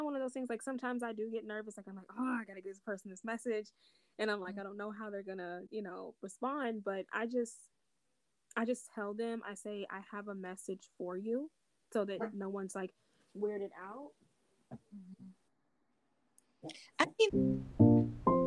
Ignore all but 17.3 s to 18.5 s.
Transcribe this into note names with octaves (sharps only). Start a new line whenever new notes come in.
C3 G3 C4
A#2 A#3 D4
F3 C4 C6